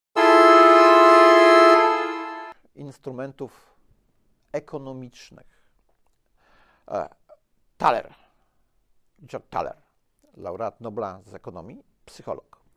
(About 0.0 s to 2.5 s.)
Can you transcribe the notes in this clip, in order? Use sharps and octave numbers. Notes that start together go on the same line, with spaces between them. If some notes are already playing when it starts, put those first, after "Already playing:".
E4 F4 G#4 A4 C6 E6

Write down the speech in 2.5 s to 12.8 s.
instrumentów ekonomicznych. E, Thaler, Richard Thaler, laureat Nobla z ekonomii, psycholog,